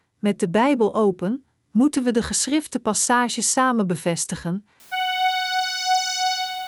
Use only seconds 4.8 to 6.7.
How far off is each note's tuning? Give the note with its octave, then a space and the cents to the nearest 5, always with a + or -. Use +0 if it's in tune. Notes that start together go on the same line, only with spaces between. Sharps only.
F#5 +5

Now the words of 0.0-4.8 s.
met de Bijbel open, moeten we de geschrifte passages samen bevestigen,